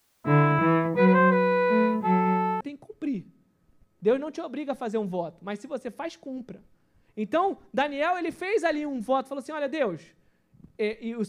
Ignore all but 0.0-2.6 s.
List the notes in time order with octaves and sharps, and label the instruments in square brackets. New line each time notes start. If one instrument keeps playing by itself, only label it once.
[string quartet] D3 [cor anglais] E4
[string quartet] E3
[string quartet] F#3 [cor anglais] B4
[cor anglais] B4
C5
B4
[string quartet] A3
[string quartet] F#3 [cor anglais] A4